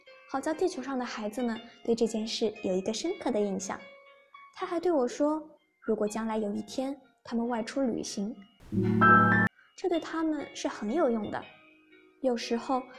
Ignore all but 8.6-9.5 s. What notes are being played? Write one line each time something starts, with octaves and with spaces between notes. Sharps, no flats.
A2 F#3
E6 G6
A6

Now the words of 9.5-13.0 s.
这对他们是很有用的。有时候，